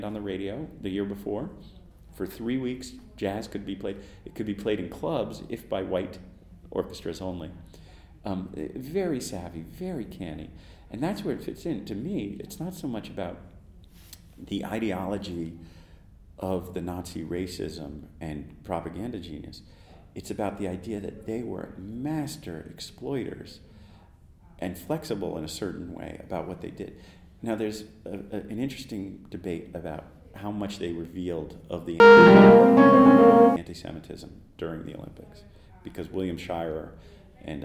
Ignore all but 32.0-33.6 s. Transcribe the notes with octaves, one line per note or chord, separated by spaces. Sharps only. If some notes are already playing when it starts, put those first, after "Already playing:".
Already playing: G#3 A#4
F3
G3
G#3
A#3
C4
C#4
C4
C#4
A#3
A#3